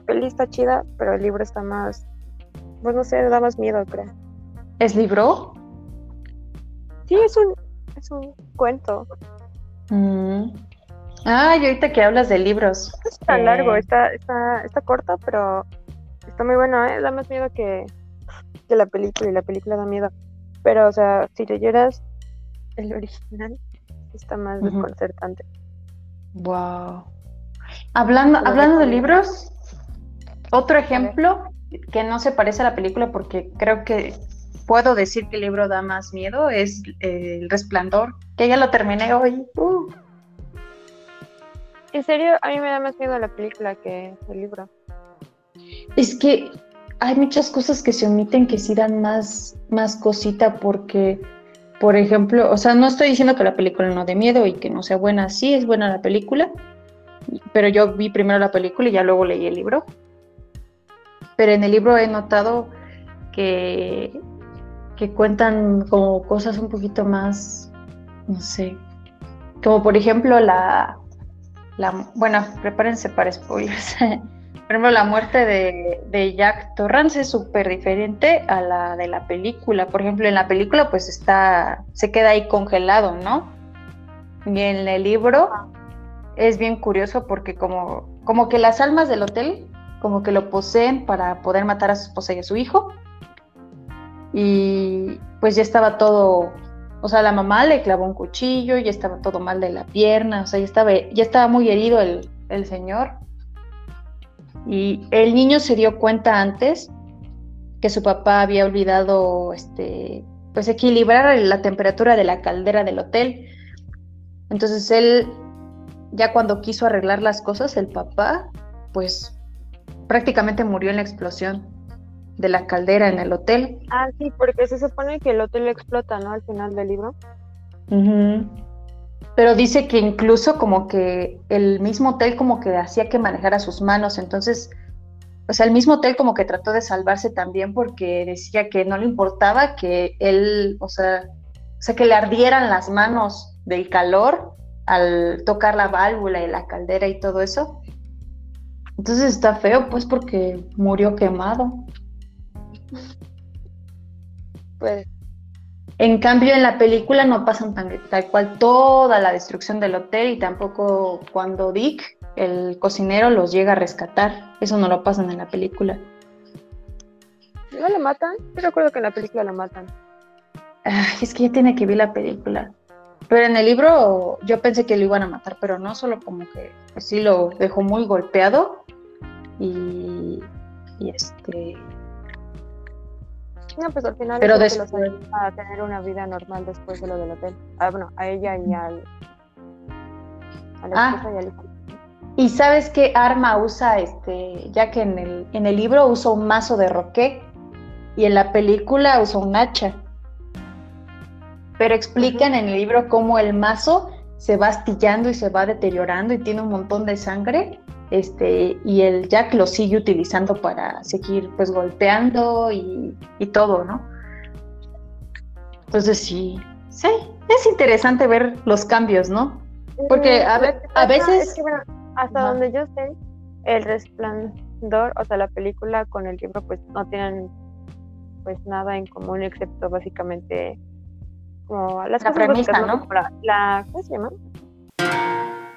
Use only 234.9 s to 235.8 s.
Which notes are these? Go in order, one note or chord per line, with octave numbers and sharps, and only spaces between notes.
F3
B2
A#2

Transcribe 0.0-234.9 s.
peli está chida, pero el libro está más, pues no sé, da más miedo, creo. ¿Es libro? Sí, es un, es un cuento. Mm. Ah, y ahorita que hablas de libros. está largo, eh. está, está, está corto, pero está muy bueno, ¿eh? Da más miedo que, que la película, y la película da miedo. Pero, o sea, si te lloras el original, está más desconcertante. Wow. Hablando, hablando de libros, otro ejemplo que no se parece a la película porque creo que puedo decir que el libro da más miedo es El Resplandor, que ya lo terminé hoy. Uh. En serio, a mí me da más miedo la película que el libro. Es que hay muchas cosas que se omiten que sí dan más, más cosita porque, por ejemplo, o sea, no estoy diciendo que la película no dé miedo y que no sea buena, sí es buena la película, pero yo vi primero la película y ya luego leí el libro. Pero en el libro he notado que que cuentan como cosas un poquito más, no sé, como por ejemplo la, la bueno, prepárense para spoilers. por ejemplo, la muerte de, de Jack Torrance es súper diferente a la de la película. Por ejemplo, en la película pues está, se queda ahí congelado, ¿no? Y en el libro es bien curioso porque como, como que las almas del hotel como que lo poseen para poder matar a su esposa y a su hijo y pues ya estaba todo, o sea, la mamá le clavó un cuchillo, ya estaba todo mal de la pierna, o sea, ya estaba, ya estaba muy herido el, el señor. Y el niño se dio cuenta antes que su papá había olvidado, este, pues equilibrar la temperatura de la caldera del hotel. Entonces él, ya cuando quiso arreglar las cosas, el papá, pues prácticamente murió en la explosión de la caldera en el hotel. Ah, sí, porque se supone que el hotel explota, ¿no? Al final del libro. Pero dice que incluso como que el mismo hotel como que hacía que manejara sus manos, entonces, o sea, el mismo hotel como que trató de salvarse también porque decía que no le importaba que él, o sea, o sea, que le ardieran las manos del calor al tocar la válvula y la caldera y todo eso. Entonces está feo, pues, porque murió quemado. Pues. En cambio, en la película no pasan tan, tal cual toda la destrucción del hotel y tampoco cuando Dick, el cocinero, los llega a rescatar. Eso no lo pasan en la película. ¿No lo matan? Yo recuerdo que en la película lo matan. es que ya tiene que ver la película. Pero en el libro yo pensé que lo iban a matar, pero no, solo como que sí lo dejó muy golpeado y, y este no, pues al final Pero después... a tener una vida normal después de lo del hotel. Ah, bueno, a ella y al a la ah. y al hijo. ¿Y sabes qué arma usa este, ya que en el, en el libro usa un mazo de roque y en la película usa un hacha? pero explican en el libro cómo el mazo se va astillando y se va deteriorando y tiene un montón de sangre. Este, y el Jack lo sigue utilizando para seguir pues golpeando y, y todo, ¿no? Entonces sí, sí, es interesante ver los cambios, ¿no? Porque a, a veces... hasta donde yo sé, el resplandor, o sea, la película con el libro pues no tienen pues nada en común excepto básicamente como las la premisa, ¿no? La, ¿Cómo se llama?